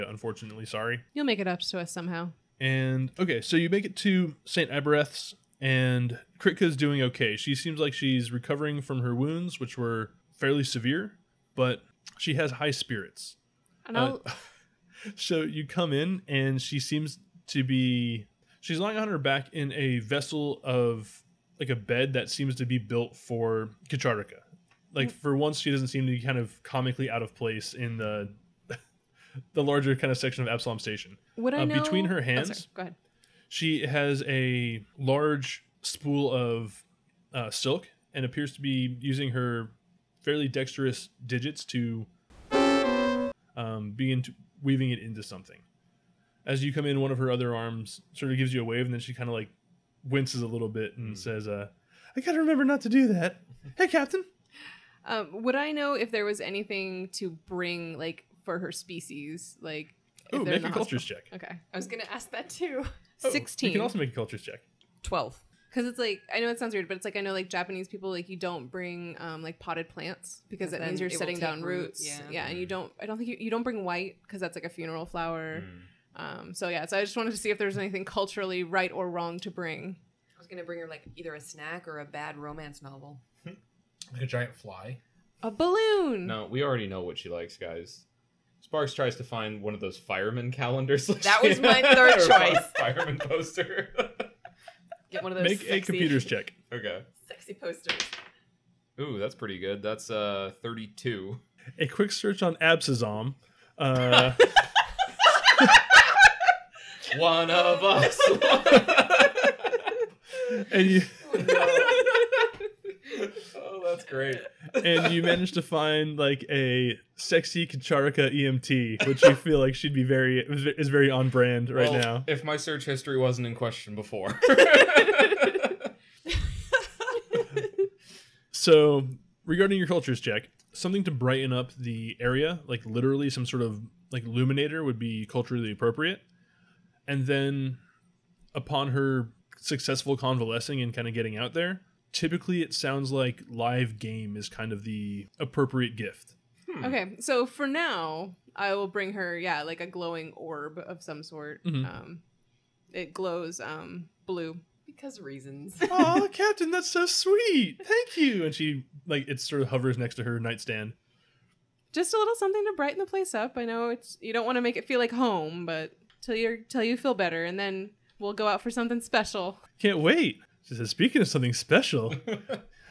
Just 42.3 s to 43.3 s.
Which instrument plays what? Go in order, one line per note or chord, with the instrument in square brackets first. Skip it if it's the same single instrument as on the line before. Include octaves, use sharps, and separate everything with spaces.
[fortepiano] C4 F4 G4 [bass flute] C#4 [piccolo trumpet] A4 [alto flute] C#5
[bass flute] B3 [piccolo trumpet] C5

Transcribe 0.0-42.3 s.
Unfortunately, sorry. You'll make it up to us somehow. And okay, so you make it to St. Abereth's, and Kritka's doing okay. She seems like she's recovering from her wounds, which were fairly severe, but she has high spirits. And I'll. So you come in, and she seems to be. She's lying on her back in a vessel of like a bed that seems to be built for Kacharika. Like for once, she doesn't seem to be kind of comically out of place in the the larger kind of section of Absalom Station. would I uh, know between her Oh, sorry, hands- go ahead. She has a large spool of uh, silk and appears to be using her fairly dexterous digits to